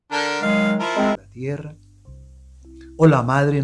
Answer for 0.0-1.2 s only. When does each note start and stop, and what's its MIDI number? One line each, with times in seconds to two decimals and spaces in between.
0.12 0.41 50
0.12 0.41 62
0.12 0.41 70
0.42 0.77 51
0.42 0.77 54
0.42 0.77 56
0.42 0.71 77
0.80 1.13 53
0.80 1.13 64
0.80 1.13 70
0.97 1.12 56
0.97 1.12 60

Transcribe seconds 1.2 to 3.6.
la tierra. O la madre